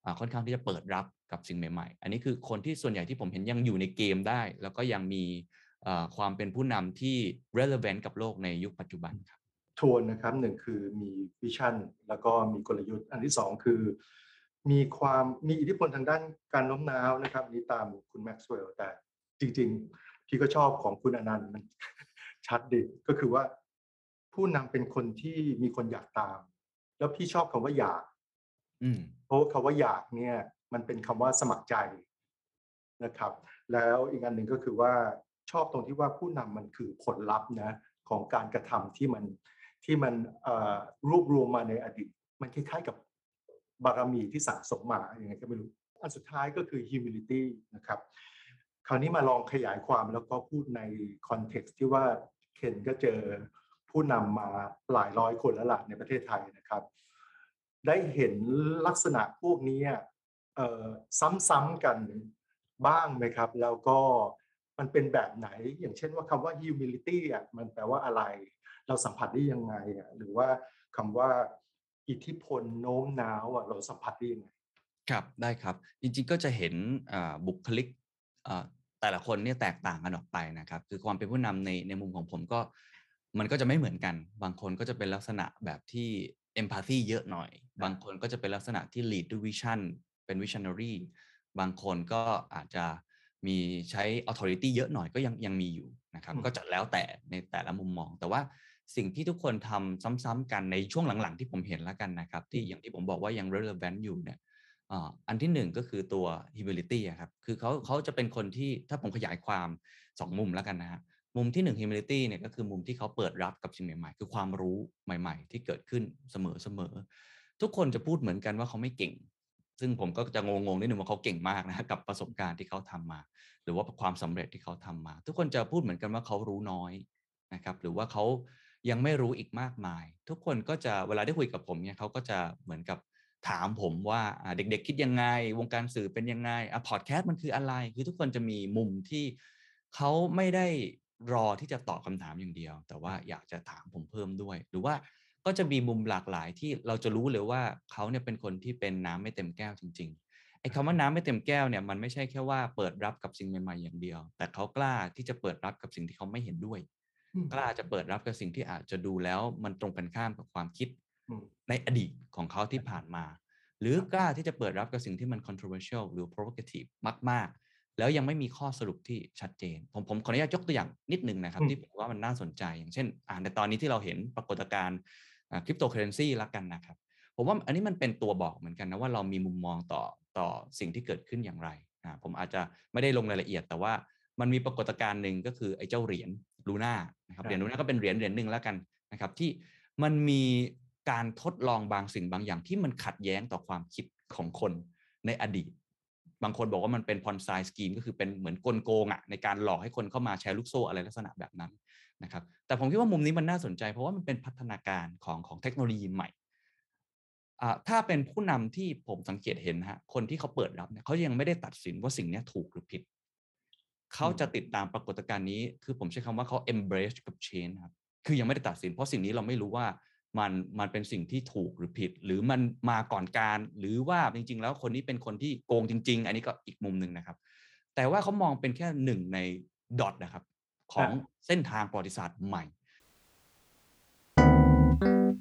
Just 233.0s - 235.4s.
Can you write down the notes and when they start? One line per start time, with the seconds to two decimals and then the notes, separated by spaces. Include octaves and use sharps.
234.37 D2 D#3 B3 C4 F#5 B5
235.02 G3 B3